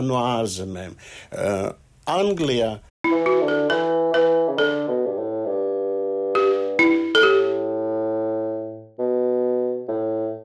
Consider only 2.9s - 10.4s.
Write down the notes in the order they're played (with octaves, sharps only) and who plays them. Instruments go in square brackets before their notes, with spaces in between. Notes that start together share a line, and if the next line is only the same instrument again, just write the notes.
[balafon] E4
[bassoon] E3
[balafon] F#4
[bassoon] D3
[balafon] A4
[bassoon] E3 [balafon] B4
[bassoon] E3 [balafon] B4
[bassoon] C#3
[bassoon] D3 [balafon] A4
[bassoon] B2
G2
A2
G2
[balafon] G4
E4
A4
[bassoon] A2 [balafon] G4
[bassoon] B2
A2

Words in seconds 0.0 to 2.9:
no ārzemēm. Uh, Anglijā,